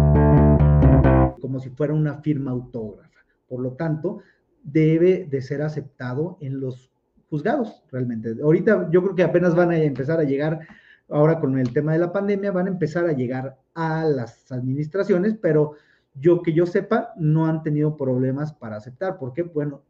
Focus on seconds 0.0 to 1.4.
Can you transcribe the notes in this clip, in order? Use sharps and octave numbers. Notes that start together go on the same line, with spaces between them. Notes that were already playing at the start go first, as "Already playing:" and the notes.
Already playing: D2
D3
D2
D2
C2
C2